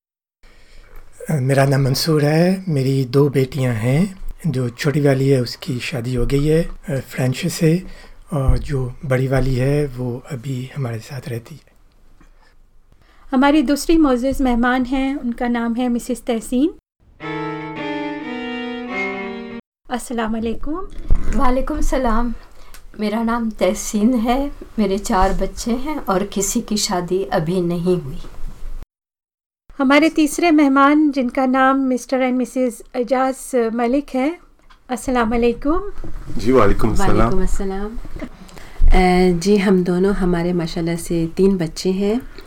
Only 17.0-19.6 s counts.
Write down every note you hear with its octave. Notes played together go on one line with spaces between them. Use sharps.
D#3 E4 A4
D4 D#4 G#4
B3 A#4
G3 C4 F#4
A#3